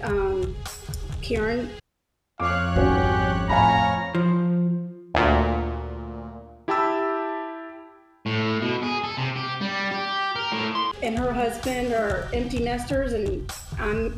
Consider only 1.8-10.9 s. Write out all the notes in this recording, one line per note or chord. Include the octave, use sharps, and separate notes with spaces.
F2 C#5 F5 D6 F#6
G#1 G3 C#4 F#4 G4
F2 A2 C#5 F5 G#5 A#5 B5 F6
F3
D2 A#2
E4 G4 G5 A5 B5 E6
A2
B2
G#4
A4
C3
G4
G3
G4
A#4
A2
C6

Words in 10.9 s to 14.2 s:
and her husband are empty nesters, and I'm